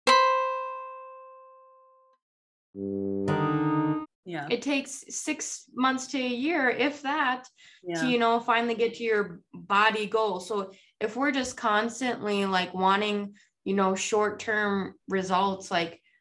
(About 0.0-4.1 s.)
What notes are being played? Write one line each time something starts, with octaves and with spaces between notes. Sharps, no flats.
C5 B5
G2
D3 D#3 D#4